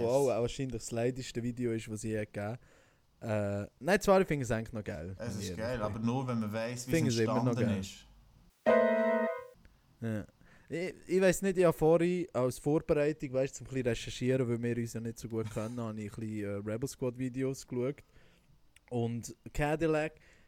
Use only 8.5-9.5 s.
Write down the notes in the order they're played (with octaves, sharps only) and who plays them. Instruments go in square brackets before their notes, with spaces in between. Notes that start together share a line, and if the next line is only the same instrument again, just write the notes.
[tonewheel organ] A3 A#3 A#5 [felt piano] B4 C5 D#5 [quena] E5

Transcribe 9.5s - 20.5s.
Ja. Ich, ich weiß nicht, ich habe vorhin als Vorbereitung, weißt, zum ein bisschen recherchieren, weil wir uns ja nicht so gut kennen, habe ich ein bisschen äh, Rebel Squad Videos geschaut. Und Cadillac,